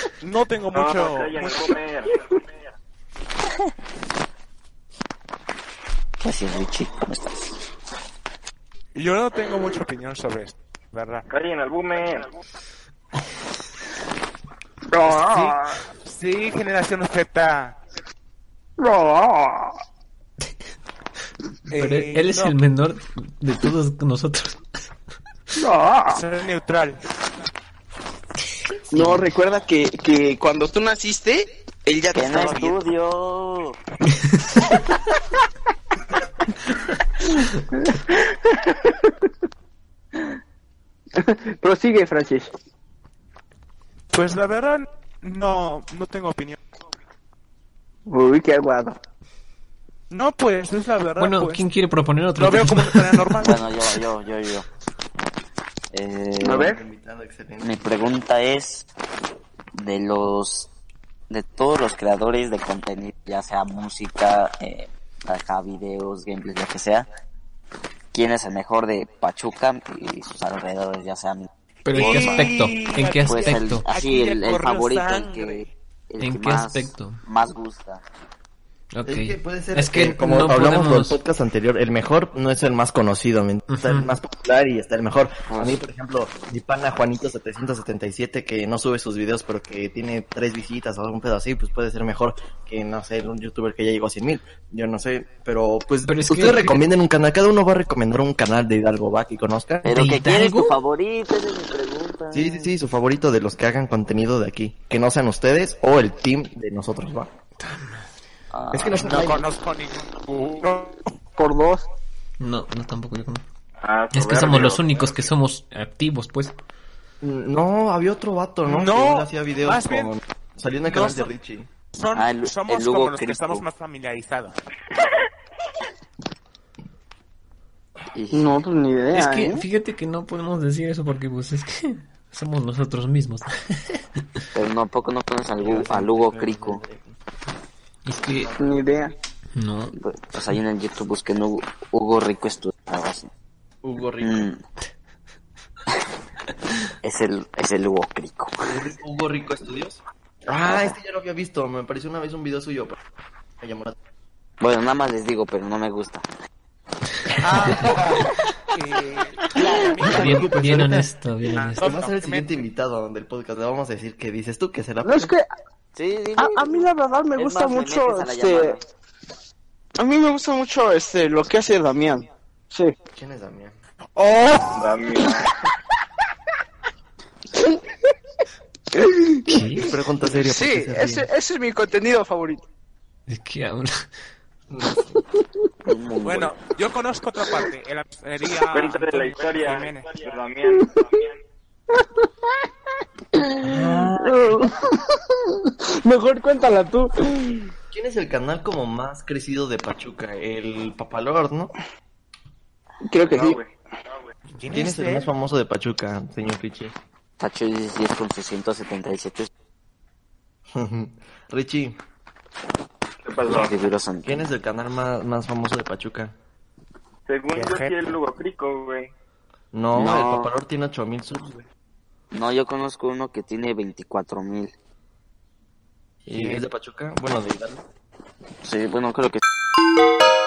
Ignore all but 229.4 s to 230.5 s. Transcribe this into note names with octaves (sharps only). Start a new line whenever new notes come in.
E6 G6 D7
E4 C6
A#4 F#5
C5 D#5 A#5 D#6 E6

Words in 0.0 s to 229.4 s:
no tengo No, mucho... no. Gracias Richie, ¿cómo estás? Yo no tengo mucha opinión sobre esto, ¿verdad? Callen al boomer. Sí, sí, generación Z. Pero Eh, él es no, el menor de todos nosotros. Soy neutral. No, recuerda que, que cuando tú naciste, él ya te estaba viendo. estudio. Prosigue, Francis. Pues la verdad, no, no tengo opinión. Uy, qué aguado. No, pues, es la verdad. Bueno, pues. ¿quién quiere proponer otro Lo veo como una tarea normal. Bueno, yo, yo, yo, yo. Eh, A ver. Mi pregunta es de los de todos los creadores de contenido, ya sea música, eh, acá videos, gameplays, lo que sea, ¿quién es el mejor de Pachuca y sus alrededores, ya sean ¿Pero en qué aspecto? ¿En qué pues el, aspecto? así el, el favorito, el que el ¿En que qué más, aspecto? más gusta? Es que puede ser Es que como no hablamos podemos- del podcast anterior, el mejor no es el más conocido, está el más popular y está el mejor. A mí, por ejemplo, mi pana Juanito 777 que no sube sus videos pero que tiene tres visitas o algún pedo así, pues puede ser mejor que, no sé, un youtuber que ya llegó a 100 mil. Yo no sé, pero pues Pero es que- ustedes recomienden un canal, cada uno va a recomendar un canal de Hidalgo, va, que conozca. Pero ¿De que quieres Hidalgo? tu favorito, esa es mi pregunta. Sí, sí, sí, su favorito de los que hagan contenido de aquí. Que no sean ustedes o el team de nosotros, va. Ah, Es que no. No conozco ninguno. Por dos. No, no tampoco yo conozco. Ah, Es que somos los únicos que somos activos, pues. No, había otro vato, ¿no? No, Que hacía videos más bien, con... Salió en el no canal de son- Richie. Son, Ah, el- somos el como los que estamos más familiarizados. No, pues ni idea, Es que ¿eh? fíjate que no podemos decir eso porque pues es que somos nosotros mismos. pero no, ¿a poco no conoces al Hugo Crico? Es que Ni idea. no. Pues, pues ahí en el YouTube busquen Hugo, Hugo Rico Estudio, algo así. Hugo Rico. Mm. es el, es el Hugo Crico. Hugo Rico Estudios. Ah, este ya lo había visto. Me apareció una vez un video suyo. pero Me llamó la Bueno, nada más les digo, pero no me gusta. Eh, claro. Bien, bien honesto, bien Ah, honesto. Va a ser el siguiente invitado del podcast. Le vamos a decir que dices tú que será. No, es que Sí, dime. a, a mí la verdad me Es gusta más, mucho, este... llamada. A mí me gusta mucho este lo que hace Damián. Sí. ¿Quién es Damián? Oh, Damián. ¿Qué? Pregunta seria. ¿por sí, ese, ese es mi contenido favorito. ¿De qué habla? Bueno, yo conozco otra parte. En la historia Jiménez. de Damián. Mejor cuéntala tú. ¿Quién es el canal como más crecido de Pachuca? El Papalord, ¿no? Creo que No, sí. güey. ¿Quién es el más famoso de Pachuca, señor Richie? Tacho 10 con 677 Richie, ¿Qué pasó? ¿quién es el canal más, más famoso de Pachuca? Según yo, sí el Lugoprico, güey. No, No. el Papalord tiene 8000 subs, güey. No, yo conozco uno que tiene 24 mil. ¿Y es de Pachuca? Bueno, de Hidalgo. Sí, bueno, creo que